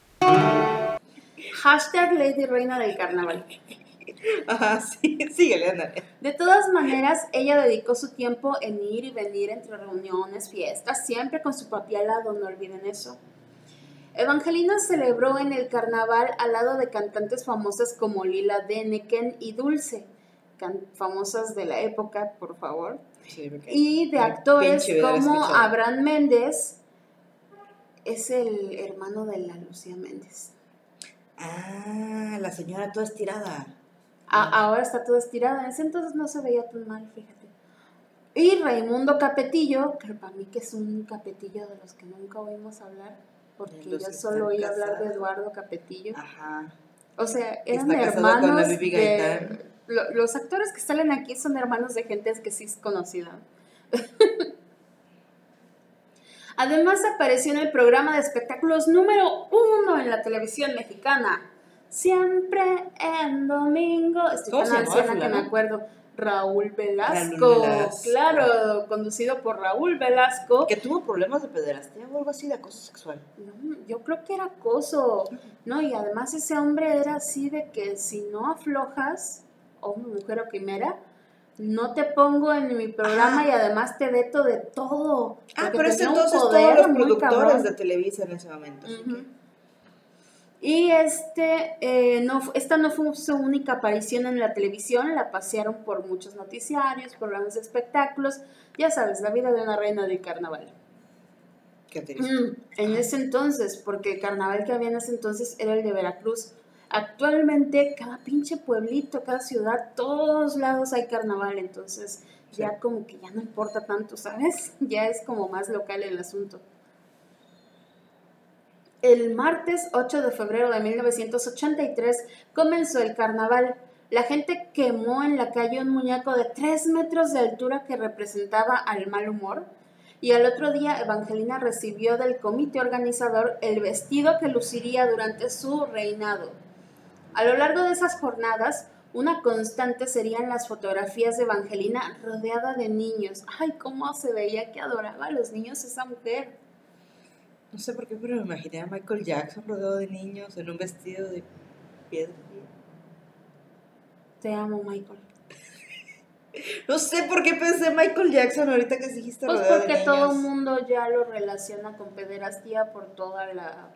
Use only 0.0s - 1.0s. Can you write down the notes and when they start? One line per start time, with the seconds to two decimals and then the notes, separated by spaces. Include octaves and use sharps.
0.21 F#4
0.28 D#3
0.34 G3
0.40 A3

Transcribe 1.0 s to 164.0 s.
Hashtag Lady Reina del Carnaval. Ajá, sí, síguele, ándale. De todas maneras, ella dedicó su tiempo en ir y venir entre reuniones, fiestas, siempre con su papi al lado, no olviden eso. Evangelina celebró en el carnaval al lado de cantantes famosas como Lila Deneken y Dulce, famosas de la época, por favor, Sí, y de actores como. Abraham Méndez, es el hermano de la Lucía Méndez. Ah, la señora toda estirada. A- ahora está todo estirado. En ese entonces no se veía tan mal, fíjate. Y Raimundo Capetillo, que para mí que es un capetillo de los que nunca oímos hablar, porque los yo solo oí hablar de. Eduardo Capetillo. Ajá. O sea, eran hermanos de... Lo- los actores que salen aquí son hermanos de gente que sí es conocida. Además apareció en el programa de espectáculos número uno en la televisión mexicana. Siempre en domingo. Estoy ¿Cómo tan anciana que me acuerdo. Raúl Velasco. Raúl Velasco. Claro, conducido por Raúl Velasco. Que tuvo problemas de pederastía o algo así de acoso sexual. No, yo creo que era acoso, ¿no? Y además ese hombre era así de que si no aflojas, hombre, mujer o quimera, no te pongo en mi programa y además te veto de todo. Ah, pero es tenía un entonces todos los productores cabrón. de Televisa en ese momento. así que- Y este, eh, no, esta no fue su única aparición en la televisión, la pasearon por muchos noticiarios, programas de espectáculos, ya sabes, la vida de una reina del carnaval. Qué. Mm, en ese entonces, porque el carnaval que había en ese entonces era el de Veracruz. Actualmente, cada pinche pueblito, cada ciudad, todos lados hay carnaval, entonces Sí. ya como que ya no importa tanto, ¿sabes? Ya es como más local el asunto. El martes 8 de febrero de 1983 comenzó el carnaval. La gente quemó en la calle un muñeco de 3 metros de altura que representaba al mal humor. Y al otro día Evangelina recibió del comité organizador el vestido que luciría durante su reinado. A lo largo de esas jornadas, una constante serían las fotografías de Evangelina rodeada de niños. Ay, cómo se veía que adoraba a los niños esa mujer. No sé por qué, pero me imaginé a Michael Jackson rodeado de niños en un vestido de piedra. Te amo, Michael. No sé por qué pensé en Michael Jackson ahorita que dijiste Pues porque de todo el mundo ya lo relaciona con pederastía por toda la...